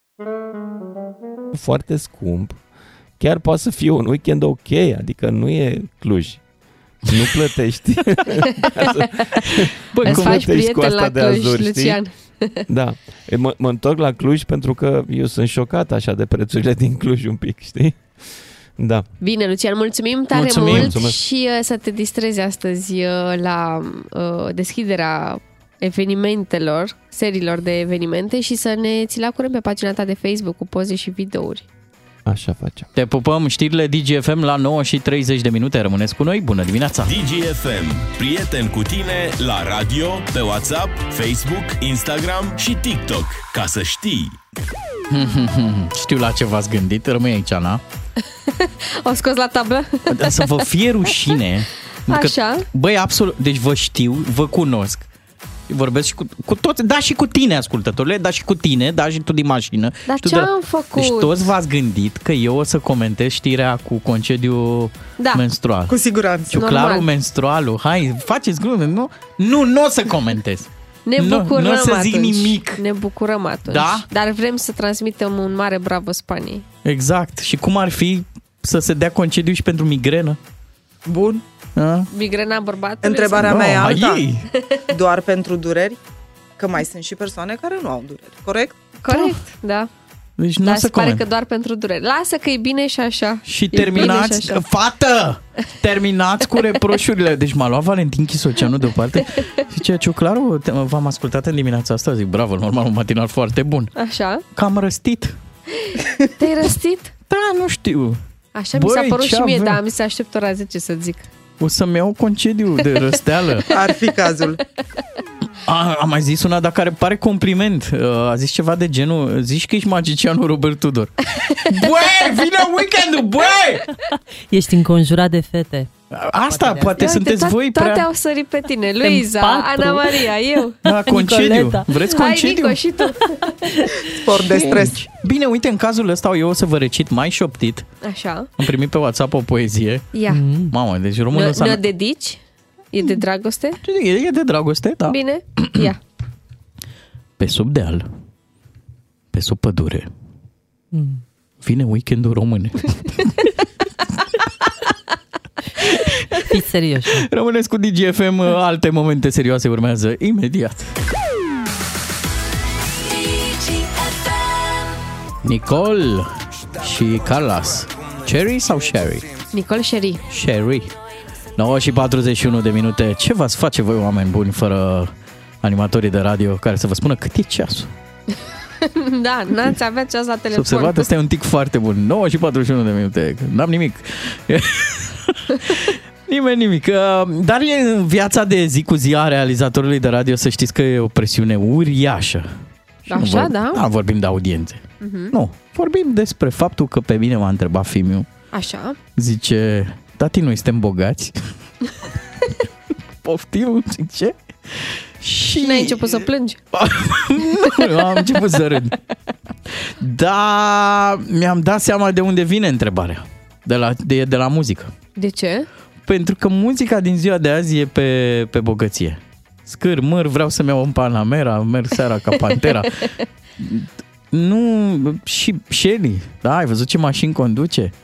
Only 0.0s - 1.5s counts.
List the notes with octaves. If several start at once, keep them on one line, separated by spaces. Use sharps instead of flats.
G#3
A3
G#3
F#3
G3
A#3
B3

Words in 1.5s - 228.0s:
foarte scump, chiar poate să fie un weekend ok, adică nu e Cluj. Nu plătești. Bă, Îți nu faci plătești cu prieten asta la de Cluj, azur, Lucian. știi? Da. E, Mă, mă întorc la Cluj pentru că eu sunt șocat așa de prețurile din Cluj un pic, știi? Da. Bine, Lucian, mulțumim tare Mulțumim. mult Mulțumesc. și uh, să te distrezi astăzi uh, la uh, deschiderea evenimentelor, seriilor de evenimente și să ne ți la curent pe pagina ta de Facebook cu poze și videouri. Așa facem. Te pupăm știrile DGFM la 9 și 30 de minute. Rămâneți cu noi. Bună dimineața! DGFM. Prieten cu tine la radio, pe WhatsApp, Facebook, Instagram și TikTok. Ca să știi. Știu la ce v-ați gândit. Rămâi aici, Ana. O scos la tablă? Dar să vă fie rușine. Că, Așa. Băi, absolut. Deci vă știu, vă cunosc. Vorbesc și cu, cu toți, da și cu tine, ascultătorile, da și cu tine, da și tu din mașină. Dar Și tu ce de- am făcut? Deci toți v-ați gândit că eu o să comentez știrea cu concediu Da. menstrual. Cu siguranță. Ciuclarul Normal. menstrualul, hai, faceți glume, nu? Nu, nu o să comentez. Ne Nu- bucurăm nu o să zic atunci. nimic. Ne bucurăm atunci. Da? Dar vrem să transmitem un mare bravo Spaniei. Exact. Și cum ar fi să se dea concediu și pentru migrenă? Bun. A? Migrena bărbatului? Întrebarea sau- mea e a alta. ei. Doar pentru dureri? Că mai sunt și persoane care nu au dureri, corect? Corect, da. Deci nu Dar o să se pare coment. că doar pentru durere. Lasă că e bine și așa. Și E terminați, bine și așa. fată, terminați cu reproșurile. Deci m-a luat Valentin Chisoceanu deoparte și ceea ce claru, te- v-am ascultat în dimineața asta, zic bravo, normal, un matinal foarte bun. Așa? Cam răstit. Te-ai răstit? Da, nu știu. Așa mi s-a Băi, părut ce și mie, avem? da, mi se aștept ora 10 să zic. O să-mi de răsteală. Ar fi cazul. A, am mai zis una, dar care pare compliment. Uh, A zis ceva de genul, zici că ești magicianul Robert Tudor. Băi, vine weekendul, băi! Ești înconjurat de fete. Asta, poate Ia uite, sunteți to- voi Toate prea... au sărit pe tine. Luiza, patru. Ana Maria, eu. Da, concediu. Nicoleta. Vreți Hai, concediu? Nico, și tu. Spor de stres. Bine, uite, în cazul ăsta eu o să vă recit mai șoptit. Așa. Am primit pe WhatsApp o poezie. Ia. Mamă, deci românul Ne, ăsta... ne dedici? E de dragoste? E, e de dragoste, da. Bine? Ia. Pe sub deal, pe sub pădure, vine weekendul român. Fiți serioși. Rămâneți cu DGFM, alte momente serioase urmează imediat. Nicole și Carlos. Cherry sau Sherry? Nicole Sherry. Sherry. 9 și 41 de minute. Ce v-ați face voi, oameni buni, fără animatorii de radio care să vă spună cât e ceasul? da, n-ați avea ceas la Să telefon. observat, ăsta e un tic foarte bun. 9 și 41 de minute. N-am nimic. Nimeni nimic. Uh, Dar e în viața de zi cu zi a realizatorului de radio să știți că e o presiune uriașă. Și nu Așa, vor- da? Da, vorbim de audiențe. Mhm. Nu, vorbim despre faptul că pe mine m-a întrebat Fimiu. Așa. Zice, tati, noi suntem bogați? Poftim, zic ce? Și N-ai început să plângi? nu, am început să râd. Da, mi-am dat seama de unde vine întrebarea. De la, de, de la muzică. De ce? Pentru că muzica din ziua de azi e pe, pe bogăție. Scâr, măr, vreau să-mi iau un Panamera, merg seara ca Pantera. nu, și Shelly, da, ai văzut ce mașini conduce?